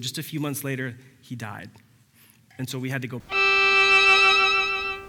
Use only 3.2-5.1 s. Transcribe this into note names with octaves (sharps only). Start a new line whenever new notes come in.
G4 E6